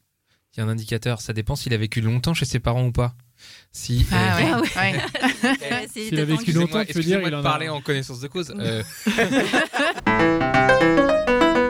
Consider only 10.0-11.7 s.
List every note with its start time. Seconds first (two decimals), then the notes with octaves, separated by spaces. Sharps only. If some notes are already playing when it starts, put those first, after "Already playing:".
10.07 A2
10.19 E3
10.41 C3
10.54 C3
10.69 C5
10.81 E3
10.97 C#4
11.09 D#5
11.27 B3
11.41 E4
11.55 B3